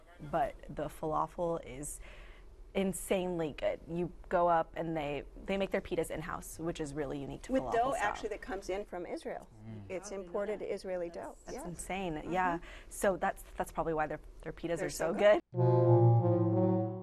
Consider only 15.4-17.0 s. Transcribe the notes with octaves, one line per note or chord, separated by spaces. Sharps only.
B2 F3
A#2
A2 F3
F#3